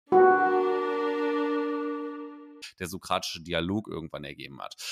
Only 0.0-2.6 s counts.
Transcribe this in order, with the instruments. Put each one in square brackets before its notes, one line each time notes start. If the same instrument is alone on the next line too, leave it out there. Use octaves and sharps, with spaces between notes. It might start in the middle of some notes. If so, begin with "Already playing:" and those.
[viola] D4 A#4 [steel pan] F#4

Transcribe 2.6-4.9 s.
der sokratische Dialog irgendwann ergeben hat.